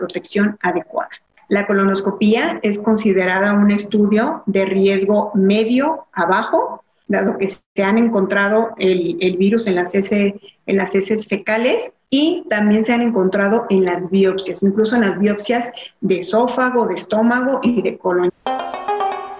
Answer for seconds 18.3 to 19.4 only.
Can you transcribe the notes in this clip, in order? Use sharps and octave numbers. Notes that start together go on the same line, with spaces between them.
C4
F4
F#4
G#4
G4
F#4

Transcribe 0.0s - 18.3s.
protección adecuada. La colonoscopía es considerada un estudio de riesgo medio a bajo, dado que se han encontrado el, virus en las, heces, en las heces fecales y también se han encontrado en las biopsias, incluso en las biopsias de esófago, de estómago y de colon.